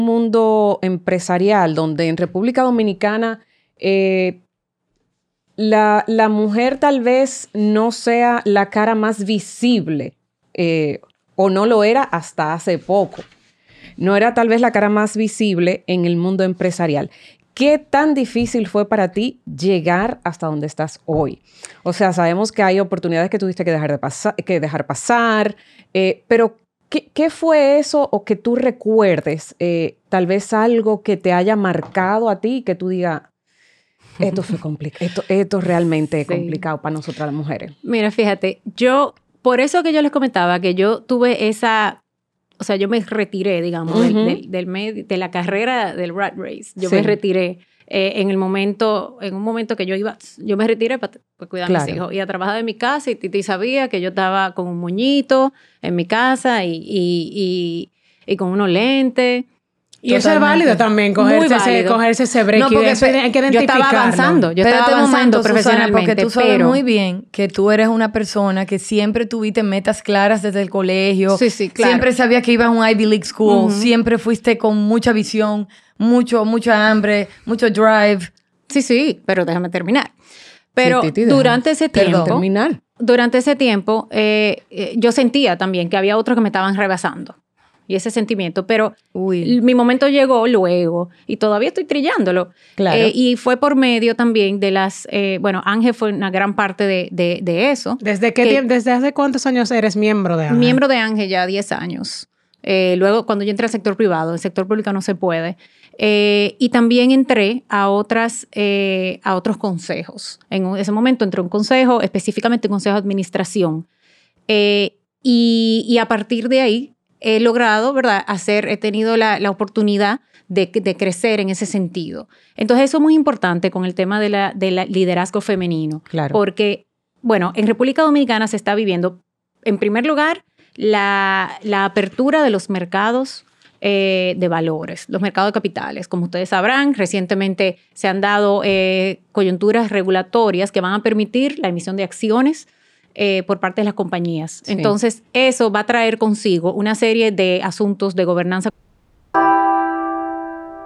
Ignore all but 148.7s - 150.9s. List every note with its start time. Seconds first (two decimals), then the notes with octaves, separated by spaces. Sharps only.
149.34 E4 G4 D5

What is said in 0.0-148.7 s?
mundo empresarial donde en República Dominicana eh, la, mujer tal vez no sea la cara más visible eh, o no lo era hasta hace poco. No era tal vez la cara más visible en el mundo empresarial. ¿Qué tan difícil fue para ti llegar hasta donde estás hoy? O sea, sabemos que hay oportunidades que tuviste que dejar, de pasar, que dejar pasar, eh, pero ¿qué, fue eso o que tú recuerdes? Eh, tal vez algo que te haya marcado a ti y que tú digas, esto fue complicado, esto, esto realmente es complicado para nosotras las mujeres. Mira, fíjate, yo, por eso que yo les comentaba que yo tuve esa, o sea, yo me retiré, digamos, del, del, de la carrera del rat race, yo me retiré. Eh, en el momento, en un momento que yo iba, yo me retiré para, cuidar a mis hijos y a trabajar de mi casa y Titi sabía que yo estaba con un moñito en mi casa y, y, y, y con unos lentes y eso es válido también, cogerse, Ese, cogerse ese break. No, porque hay que yo estaba avanzando, yo estaba avanzando profesionalmente. porque tú sabes muy bien que tú eres una persona que siempre tuviste metas claras desde el colegio. Sí, sí, claro. Siempre sabías que ibas a un Ivy League School. Siempre fuiste con mucha visión, mucho, mucha hambre, mucho drive. Sí, sí, pero déjame terminar. Pero durante ese tiempo... terminar. Durante ese tiempo, eh, eh, yo sentía también que había otros que me estaban rebasando y ese sentimiento, pero mi momento llegó luego y todavía estoy trillándolo. Claro. Eh, y fue por medio también de las, eh, bueno, Ángel fue una gran parte de, de, eso. ¿Desde qué tiempo, desde hace cuántos años eres miembro de Ángel? Miembro de Ángel ya 10 años. Eh, luego, cuando yo entré al sector privado, el sector público no se puede. Y también entré a, otras, a otros consejos. En ese momento entré a un consejo, específicamente un consejo de administración. y, y, a partir de ahí he logrado, ¿verdad? Hacer, he tenido la, oportunidad de, crecer en ese sentido. Entonces, eso es muy importante con el tema de la, liderazgo femenino. Claro. Porque, bueno, en República Dominicana se está viviendo, en primer lugar, la, apertura de los mercados eh, de valores, los mercados de capitales. Como ustedes sabrán, recientemente se han dado eh, coyunturas regulatorias que van a permitir la emisión de acciones eh, por parte de las compañías. Entonces, eso va a traer consigo una serie de asuntos de gobernanza